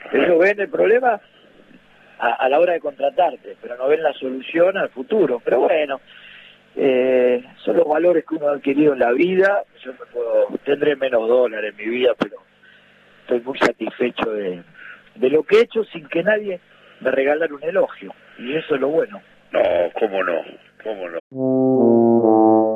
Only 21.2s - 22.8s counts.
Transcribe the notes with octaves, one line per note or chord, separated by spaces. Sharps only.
C3
A#2
A2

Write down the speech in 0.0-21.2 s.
Ellos ven el problema a, la hora de contratarte, pero no ven la solución al futuro. Pero bueno, eh, son los valores que uno ha adquirido en la vida. Yo me puedo, tendré menos dólares en mi vida, pero estoy muy satisfecho de, de lo que he hecho sin que nadie me regalara un elogio. Y eso es lo bueno. No, cómo no, cómo no.